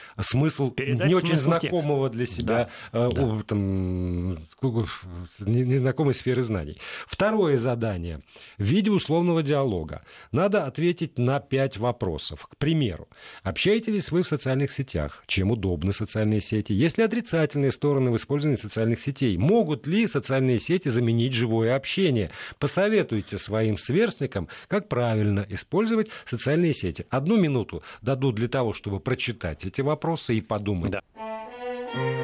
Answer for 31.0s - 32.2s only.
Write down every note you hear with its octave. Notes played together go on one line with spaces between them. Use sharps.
A3
B3
C3 A#4